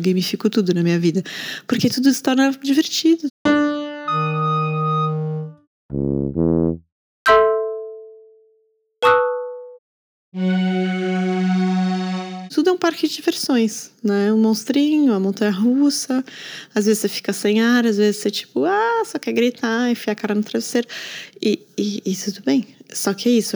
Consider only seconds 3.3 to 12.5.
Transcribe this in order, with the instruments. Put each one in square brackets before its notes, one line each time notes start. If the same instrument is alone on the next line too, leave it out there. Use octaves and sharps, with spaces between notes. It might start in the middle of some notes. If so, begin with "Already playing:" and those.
[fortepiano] D4
[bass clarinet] D#3 [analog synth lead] D#6
[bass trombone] C#2
E2
[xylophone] A4 E5 C6 E6 G6
B4 A5 C#6 D#6 E6 F#6
[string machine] F#3 F#5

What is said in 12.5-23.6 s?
tudo é um parque de diversões, né? Um monstrinho, a montanha russa. Às vezes você fica sem ar, às vezes você, tipo, ah, só quer gritar, enfiar a cara no travesseiro. E, e, e tudo bem. Só que é isso,